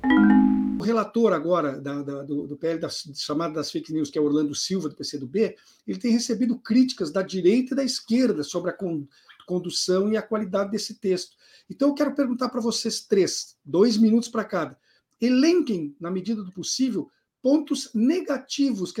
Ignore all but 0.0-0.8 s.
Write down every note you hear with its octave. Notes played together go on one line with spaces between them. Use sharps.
C4
D#4
G#3
B3
C4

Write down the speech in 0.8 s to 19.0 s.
relator agora da, da, do, do, PL chamado das fake news, que é Orlando Silva, do PCdoB, ele tem recebido críticas da direita e da esquerda sobre a condução e a qualidade desse texto. Então, eu quero perguntar para vocês três, dois minutos para cada. Elenquem, na medida do possível, pontos negativos que